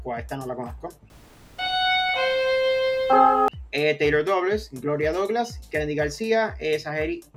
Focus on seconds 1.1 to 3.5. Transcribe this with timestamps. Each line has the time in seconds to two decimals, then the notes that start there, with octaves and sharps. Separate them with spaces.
1.59 F#5
2.16 C5
3.10 C4 G#4